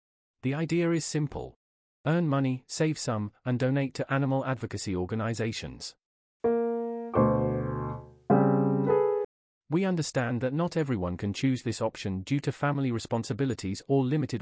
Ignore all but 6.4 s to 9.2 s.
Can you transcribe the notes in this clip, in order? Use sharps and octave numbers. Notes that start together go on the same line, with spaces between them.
A#3
D2 B2 C5 C#6 D6
C#3 G3 C4
G#4 A4 B4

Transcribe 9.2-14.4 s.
We understand that not everyone can choose this option due to family responsibilities or limited